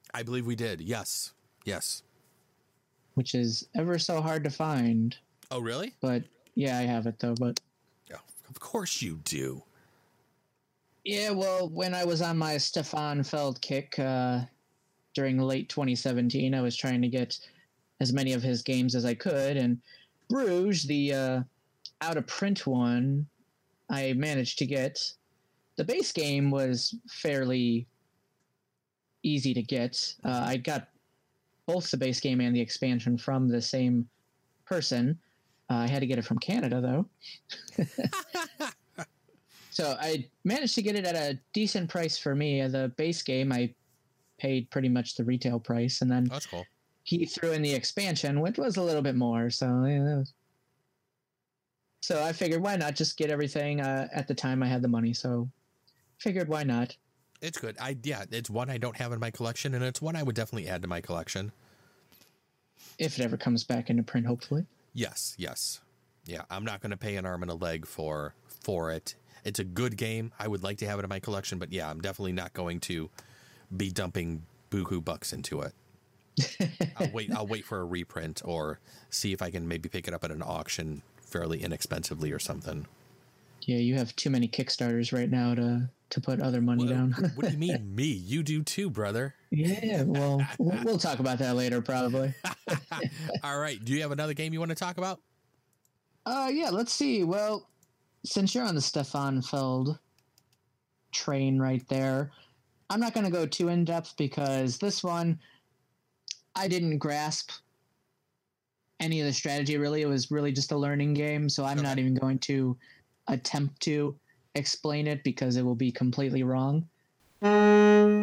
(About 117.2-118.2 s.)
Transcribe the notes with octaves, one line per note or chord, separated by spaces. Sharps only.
G#3